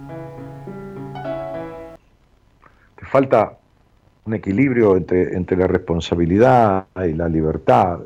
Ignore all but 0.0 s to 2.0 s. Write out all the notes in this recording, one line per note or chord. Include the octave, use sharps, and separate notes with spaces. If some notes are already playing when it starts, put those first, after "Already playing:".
Already playing: C#3
E3
C#3
G3
C#3
F#5
C#4 E4 E5
E3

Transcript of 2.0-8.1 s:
Te falta un equilibrio entre, entre la responsabilidad y la libertad.